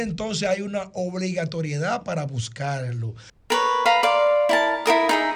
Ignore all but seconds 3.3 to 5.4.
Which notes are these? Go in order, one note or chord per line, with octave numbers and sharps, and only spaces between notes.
A#4 B4 C#5
B4 F5 A#5 B5
D5 F5 C6
E4 A#4 A5
E4 F#4 A#4 D#6
D#4 G#4 E5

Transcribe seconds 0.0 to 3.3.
entonces hay una obligatoriedad para buscarlo,